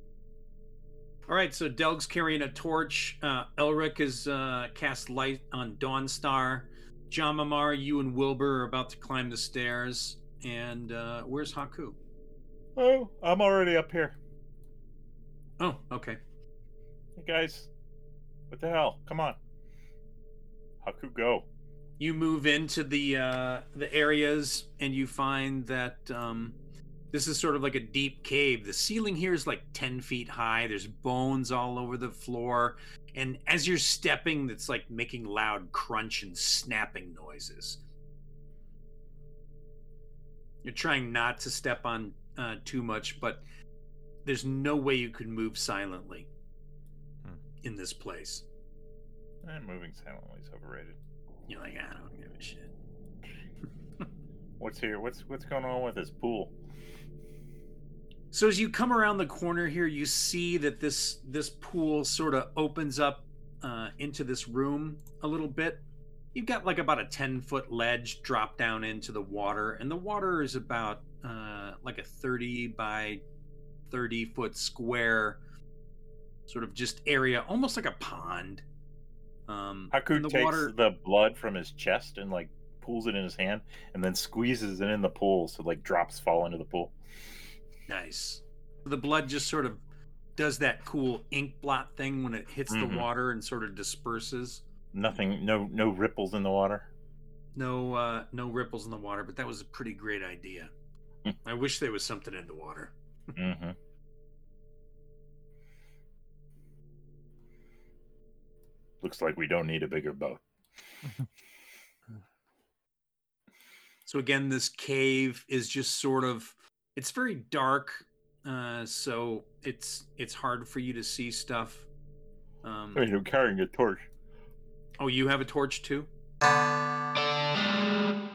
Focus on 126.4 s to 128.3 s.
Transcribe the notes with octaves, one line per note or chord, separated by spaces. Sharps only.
D3 B3
D4 A4
G3 G#3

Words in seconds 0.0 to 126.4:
All right, so Delg's carrying a torch. Uh, Elrich is uh, cast light on Dawnstar. Jama'mar, you and Wilbur are about to climb the stairs. And uh, where's Haaku? Oh, I'm already up here. Oh, okay. Hey guys, what the hell? Come on. Haaku, go. you move into the uh, the areas and you find that um, this is sort of like a deep cave. The ceiling here is like ten feet high. There's bones all over the floor, and as you're stepping, it's like making loud crunch and snapping noises. You're trying not to step on uh, too much, but there's no way you could move silently. In this place. And moving silently is overrated. You're like, I don't give a shit. What's here? What's what's going on with this pool? So as you come around the corner here, you see that this this pool sort of opens up uh, into this room a little bit. You've got like about a ten foot ledge drop down into the water, and the water is about uh, like a thirty by thirty foot square, sort of just area, almost like a pond. Um, Haaku the takes water. the blood from his chest and like pulls it in his hand, and then squeezes it in the pool, so like drops fall into the pool. Nice. The blood just sort of does that cool ink blot thing when it hits Mhm. the water and sort of disperses. Nothing, no, no ripples in the water. No, uh, no ripples in the water, but that was a pretty great idea. Hmm. I wish there was something in the water. Mm-hmm. Looks like we don't need a bigger boat. So again, this cave is just sort of it's very dark, uh, so it's it's hard for you to see stuff. Um, I mean, I'm carrying a torch. oh, you have a torch too?